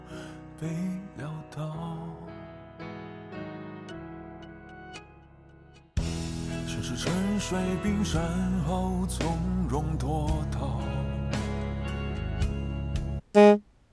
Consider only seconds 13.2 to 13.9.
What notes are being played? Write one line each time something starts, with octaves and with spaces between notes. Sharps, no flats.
G#3